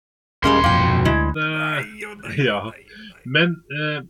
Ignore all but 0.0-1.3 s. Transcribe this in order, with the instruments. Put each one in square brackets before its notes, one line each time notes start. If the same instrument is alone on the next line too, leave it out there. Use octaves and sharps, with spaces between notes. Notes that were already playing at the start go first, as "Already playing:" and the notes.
[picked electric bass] D#1 C#4 [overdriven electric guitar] B1 C6 [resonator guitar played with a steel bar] G3 G#3 A#3
[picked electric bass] E1 F#2 F3 [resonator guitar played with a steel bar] A#3 G5
[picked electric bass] D2 [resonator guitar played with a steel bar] G#3 E4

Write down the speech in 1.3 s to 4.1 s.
uh, Nei oh, nei, ja. nei. Men uh,